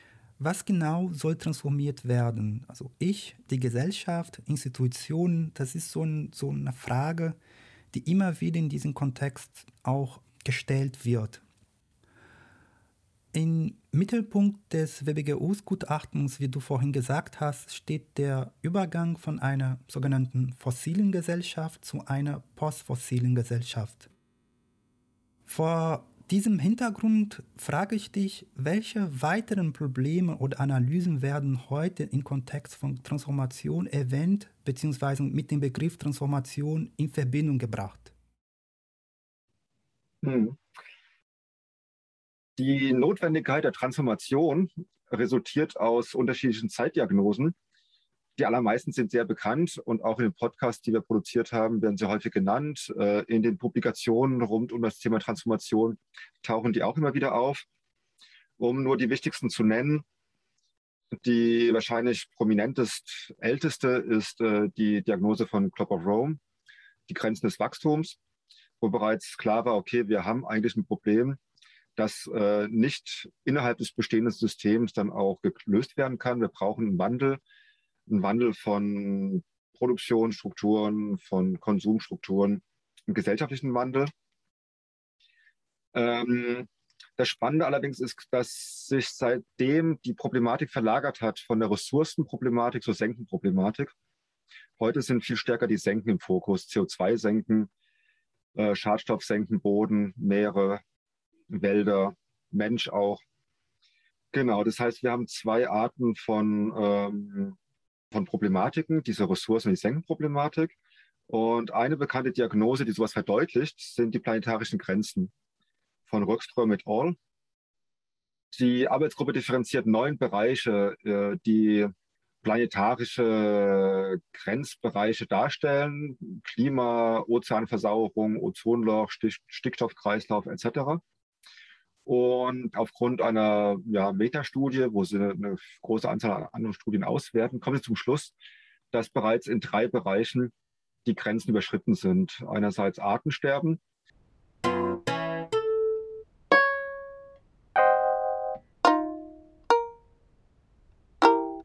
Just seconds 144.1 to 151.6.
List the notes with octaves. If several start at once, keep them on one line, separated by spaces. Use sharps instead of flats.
F#2 B3 F4
E3 C#4
A4
C#5
C5 D#5 F#5 G5
D#4 F4
A#4
E4 G4 A#4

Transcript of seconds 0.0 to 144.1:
was genau soll transformiert werden? Also ich, die Gesellschaft, Institutionen, das ist so, ein, so eine Frage, die immer wieder in diesem Kontext auch gestellt wird. Im Mittelpunkt des WBGUs-Gutachtens, wie du vorhin gesagt hast, steht der Übergang von einer sogenannten fossilen Gesellschaft zu einer postfossilen Gesellschaft. Vor diesem Hintergrund frage ich dich, welche weiteren Probleme oder Analysen werden heute im Kontext von Transformation erwähnt bzw. mit dem Begriff Transformation in Verbindung gebracht? Hm. Die Notwendigkeit der Transformation resultiert aus unterschiedlichen Zeitdiagnosen, die allermeisten sind sehr bekannt und auch in den Podcasts, die wir produziert haben, werden sie häufig genannt. Äh, in den Publikationen rund um das Thema Transformation tauchen die auch immer wieder auf. Um nur die wichtigsten zu nennen, die wahrscheinlich prominentest, älteste ist äh, die Diagnose von Klopp of Rome, die Grenzen des Wachstums, wo bereits klar war, okay, wir haben eigentlich ein Problem, das äh, nicht innerhalb des bestehenden Systems dann auch gelöst werden kann. Wir brauchen einen Wandel ein Wandel von Produktionsstrukturen, von Konsumstrukturen, einen gesellschaftlichen Wandel. Ähm, das Spannende allerdings ist, dass sich seitdem die Problematik verlagert hat von der Ressourcenproblematik zur Senkenproblematik. Heute sind viel stärker die Senken im Fokus, CO2-Senken, äh, Schadstoffsenken, Boden, Meere, Wälder, Mensch auch. Genau, das heißt, wir haben zwei Arten von ähm, von Problematiken, diese Ressourcen- und Senkenproblematik. Und eine bekannte Diagnose, die sowas verdeutlicht, sind die planetarischen Grenzen von Röckström et al. Die Arbeitsgruppe differenziert neun Bereiche, äh, die planetarische Grenzbereiche darstellen. Klima, Ozeanversauerung, Ozonloch, Stickstoffkreislauf etc. Und aufgrund einer ja, Metastudie, wo sie eine große Anzahl an anderen Studien auswerten, kommen sie zum Schluss, dass bereits in drei Bereichen die Grenzen überschritten sind. Einerseits Artensterben,